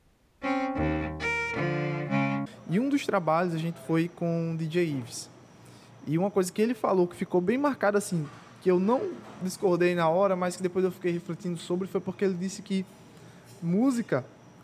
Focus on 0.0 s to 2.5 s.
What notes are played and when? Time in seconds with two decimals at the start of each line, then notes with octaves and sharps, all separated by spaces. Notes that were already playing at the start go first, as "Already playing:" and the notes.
0.42 C4 C#4
0.75 D#2
1.20 A#4
1.54 D3 F3
2.09 C#3 G#3